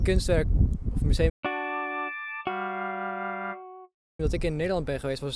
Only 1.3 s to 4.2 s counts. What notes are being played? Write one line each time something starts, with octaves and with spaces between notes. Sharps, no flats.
D4 F#4 A5 D6
G3 F#4 F5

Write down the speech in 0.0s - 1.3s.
kunstwerk of museum